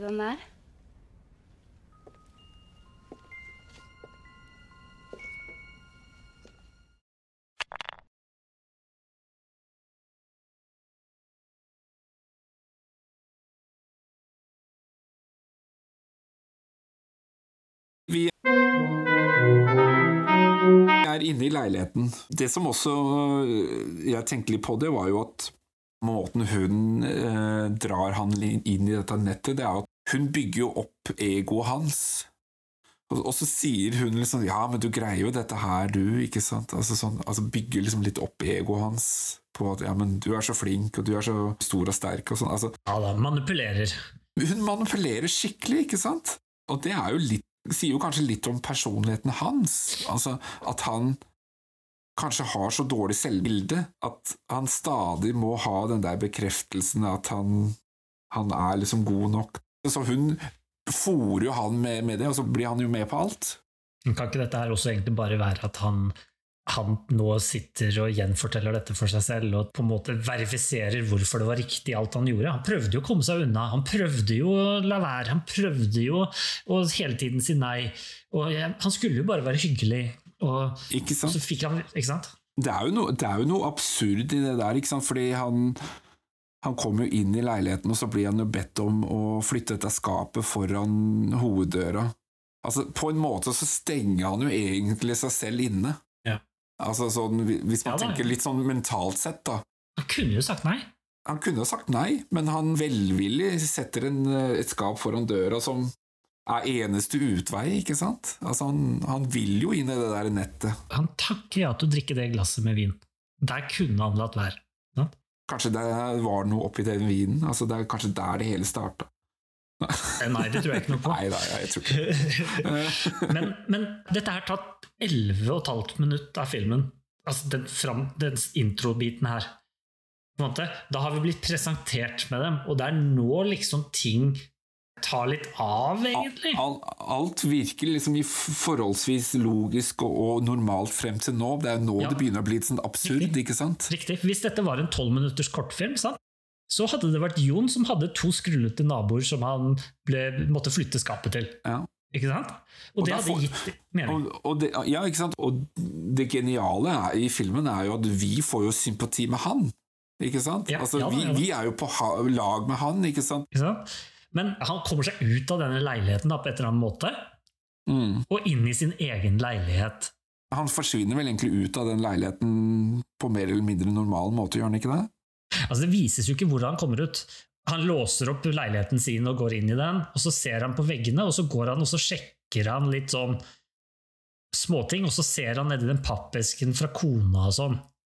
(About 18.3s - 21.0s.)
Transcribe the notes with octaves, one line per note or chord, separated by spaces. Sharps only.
B3 C5
D#3
D#3 B4
C5
B4
B2
C3 A4
D#4
E4
E3
F#3 D#4
F#3
D#4